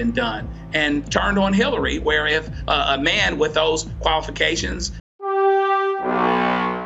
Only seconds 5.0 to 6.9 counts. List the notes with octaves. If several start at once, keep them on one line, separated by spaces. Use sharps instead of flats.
G4
B1